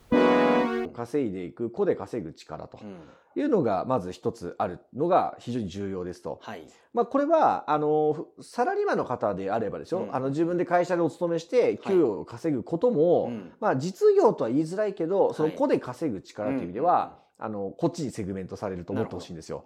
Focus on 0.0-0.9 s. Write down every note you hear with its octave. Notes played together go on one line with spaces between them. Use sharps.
E3 F#3 G#3 A#3 B3 D4 F#4 B4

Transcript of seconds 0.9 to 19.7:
う稼いでいく、個で稼ぐ力と。うんいうのがまず一つあるのが非常に重要ですと。はい。まあこれは、あの、サラリーマンの方であればですよ、うん。あの自分で会社でお勤めして給与を稼ぐことも、うん。まあ実業とは言いづらいけど、そのはい個で稼ぐ力という意味では、あの、こっちにセグメントされると思ってほしいんですよ。